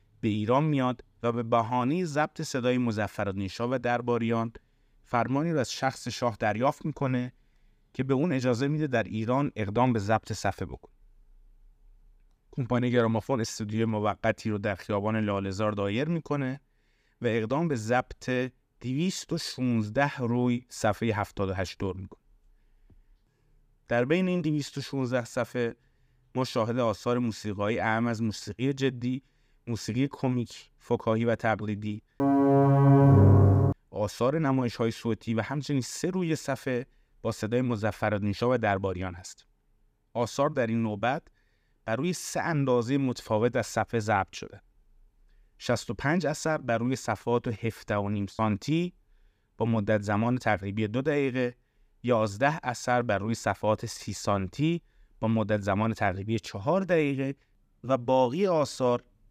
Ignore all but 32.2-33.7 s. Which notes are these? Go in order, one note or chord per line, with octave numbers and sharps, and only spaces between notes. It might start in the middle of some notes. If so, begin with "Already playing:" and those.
Already playing: C#3
G1 G2